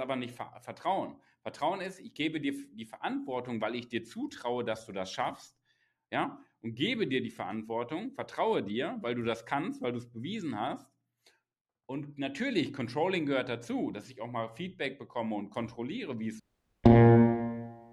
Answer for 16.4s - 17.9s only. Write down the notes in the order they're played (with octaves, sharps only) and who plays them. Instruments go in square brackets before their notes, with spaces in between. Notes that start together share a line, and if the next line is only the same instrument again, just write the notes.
[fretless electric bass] A#2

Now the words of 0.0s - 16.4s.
aber nicht Vertrauen. Vertrauen ist, ich gebe dir die Verantwortung, weil ich dir zutraue, dass du das schaffst, ja, und gebe dir die Verantwortung, vertraue dir, weil du das kannst, weil du es bewiesen hast. Und natürlich, Controlling gehört dazu, dass ich auch mal Feedback bekomme und kontrolliere, wie es